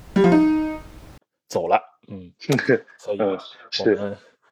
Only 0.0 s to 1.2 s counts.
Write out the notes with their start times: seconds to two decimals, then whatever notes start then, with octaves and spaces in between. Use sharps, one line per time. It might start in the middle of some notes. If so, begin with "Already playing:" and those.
0.16 G3
0.24 F3
0.32 D#4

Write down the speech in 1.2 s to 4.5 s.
走了。嗯，所以我们